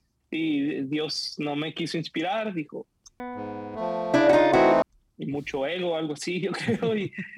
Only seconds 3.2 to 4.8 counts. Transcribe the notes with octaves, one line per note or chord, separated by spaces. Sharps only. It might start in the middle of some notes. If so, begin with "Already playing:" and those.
Already playing: B3
G#2
F3 A3
C#3 D4 E4
F#4
D#4 F4
E3 A3 C4 D#4 E4 F#4